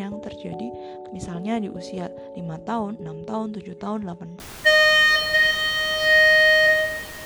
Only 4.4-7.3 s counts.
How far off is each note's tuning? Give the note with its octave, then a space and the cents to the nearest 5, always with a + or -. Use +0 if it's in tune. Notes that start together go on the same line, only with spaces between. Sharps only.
D#5 -15
D#5 +0